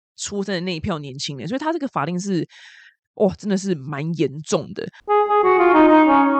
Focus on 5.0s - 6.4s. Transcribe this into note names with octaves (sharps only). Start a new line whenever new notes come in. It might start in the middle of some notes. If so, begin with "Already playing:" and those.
G#4
G#4
F#4
F4
D#4
D#4
C#4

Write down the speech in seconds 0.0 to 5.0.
出生的那一票年轻人，所以他这个法令是哇，真的是蛮严重的。